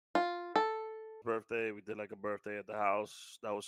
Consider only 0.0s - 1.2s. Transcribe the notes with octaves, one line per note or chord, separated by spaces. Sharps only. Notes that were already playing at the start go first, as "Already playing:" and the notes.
F4
A4